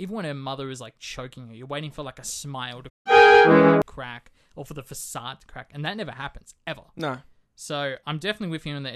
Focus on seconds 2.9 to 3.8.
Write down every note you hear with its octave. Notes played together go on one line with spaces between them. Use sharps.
G#4 A#4 G5 G#5
E3 G#3 C#4